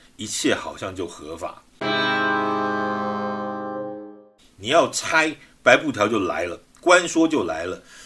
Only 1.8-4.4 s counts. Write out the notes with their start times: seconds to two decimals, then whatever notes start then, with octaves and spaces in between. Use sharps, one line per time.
1.81 G#2 C3 E4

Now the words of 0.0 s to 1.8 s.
一切好像就合法。